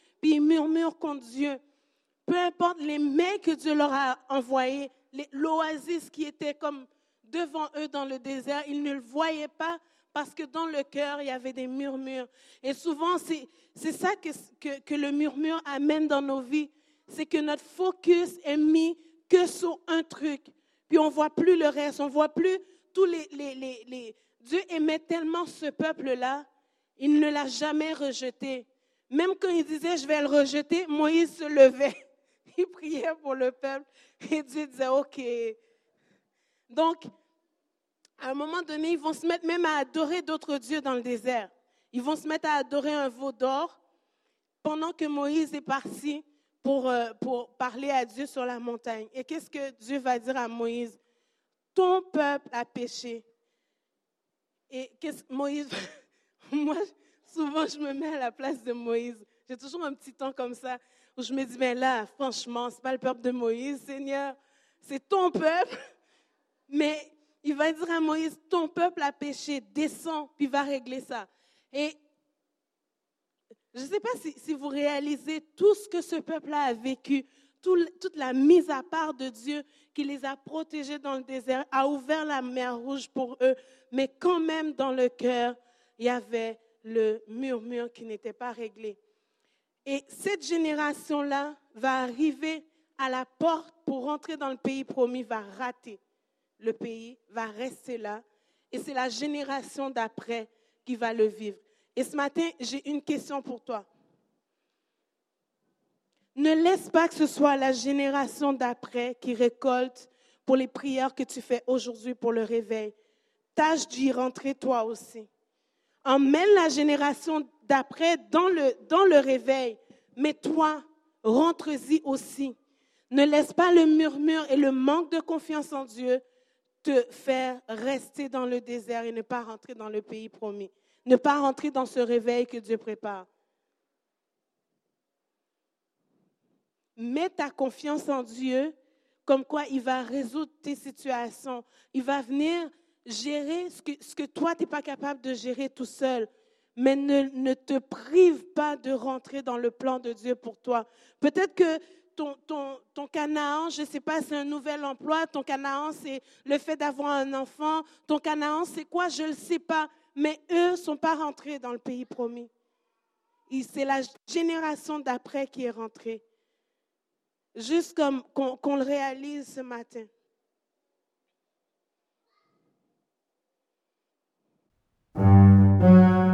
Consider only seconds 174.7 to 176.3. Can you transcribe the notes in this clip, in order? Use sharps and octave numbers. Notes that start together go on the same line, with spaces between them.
G2
F#3